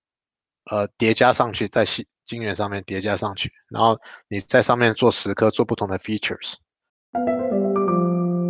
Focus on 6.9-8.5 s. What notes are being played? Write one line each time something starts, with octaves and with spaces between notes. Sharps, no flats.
B3 F5
E5
C5
G3 D5
E5
D6
F3 D6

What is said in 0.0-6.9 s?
呃叠加上去，在细晶圆上面叠加上去，然后你在上面做十颗做不同的 features，